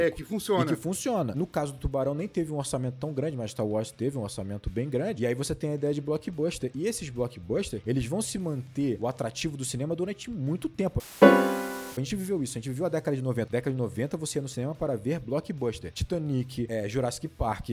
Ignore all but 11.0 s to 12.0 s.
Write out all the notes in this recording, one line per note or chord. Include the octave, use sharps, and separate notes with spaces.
G3 C4 C#4 F4 B4 C#5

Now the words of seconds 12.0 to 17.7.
A gente viveu isso. A gente viveu a década de 90. Década de 90, você ia no cinema para ver blockbuster. Titanic, é, Jurassic Park.